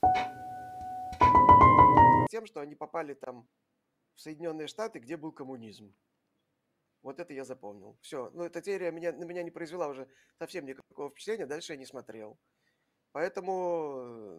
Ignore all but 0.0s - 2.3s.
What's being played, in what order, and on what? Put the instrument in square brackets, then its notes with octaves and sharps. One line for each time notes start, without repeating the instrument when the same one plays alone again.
[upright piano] F#5
B5
B5
B5
C6
B5
A#5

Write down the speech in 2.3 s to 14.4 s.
тем, что они попали там в Соединенные Штаты, где был коммунизм. Вот это я запомнил. Все. Ну, эта серия меня, на меня не произвела уже совсем никакого впечатления, дальше я не смотрел. Поэтому,